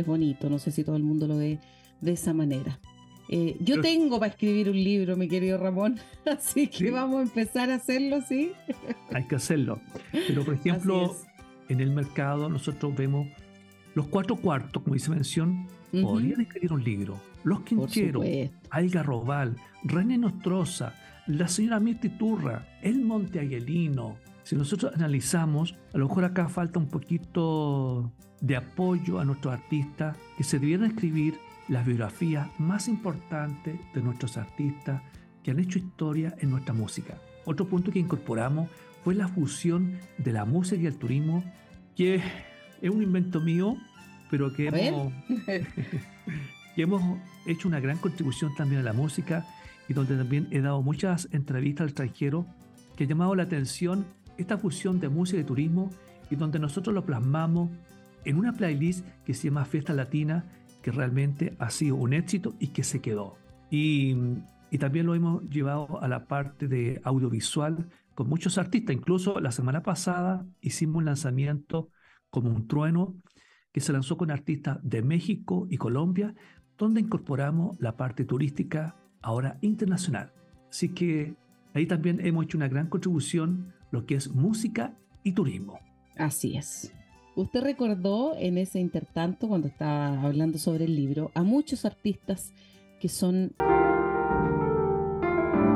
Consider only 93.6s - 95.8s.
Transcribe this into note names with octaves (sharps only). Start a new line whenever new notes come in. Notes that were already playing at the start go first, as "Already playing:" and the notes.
Already playing: C#2 C#3 E3 G4 A#4
F4
F4
A#4
E1 D2 D3 G3 A#4
A#4
A4
G4
F4
E4
A2 G3 D4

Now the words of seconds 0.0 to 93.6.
es bonito, no sé si todo el mundo lo ve de esa manera. Eh, yo tengo para escribir un libro, mi querido Ramón, así que vamos a empezar a hacerlo, ¿sí? Hay que hacerlo. Pero, por ejemplo, en el mercado nosotros vemos los cuatro cuartos, como dice mención, podrían escribir un libro. Los Quincheros, Algarrobal, René Nostroza, la señora Mirti Turra, el Monte Aguelino. Si nosotros analizamos, a lo mejor acá falta un poquito de apoyo a nuestros artistas que se debieran escribir las biografías más importantes de nuestros artistas que han hecho historia en nuestra música. Otro punto que incorporamos fue la fusión de la música y el turismo, que es un invento mío, pero que hemos, que hemos hecho una gran contribución también a la música y donde también he dado muchas entrevistas al extranjero que han llamado la atención esta fusión de música y turismo y donde nosotros lo plasmamos en una playlist que se llama Fiesta Latina, que realmente ha sido un éxito y que se quedó. Y, y también lo hemos llevado a la parte de audiovisual con muchos artistas. Incluso la semana pasada hicimos un lanzamiento como un trueno que se lanzó con artistas de México y Colombia, donde incorporamos la parte turística ahora internacional. Así que ahí también hemos hecho una gran contribución lo que es música y turismo. Así es. Usted recordó en ese intertanto, cuando estaba hablando sobre el libro, a muchos artistas que son